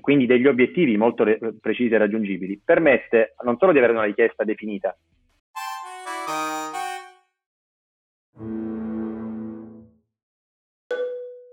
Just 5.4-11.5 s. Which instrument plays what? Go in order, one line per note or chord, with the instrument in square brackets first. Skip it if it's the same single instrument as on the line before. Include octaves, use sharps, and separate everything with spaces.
[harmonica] G5 A5 C6
F#4
E4 F#4 D5
D#3 G5 D#6
F#4 G5
[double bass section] E2 A2
[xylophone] B4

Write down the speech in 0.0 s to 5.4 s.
e quindi degli obiettivi molto re- precisi e raggiungibili, permette non solo di avere una richiesta definita,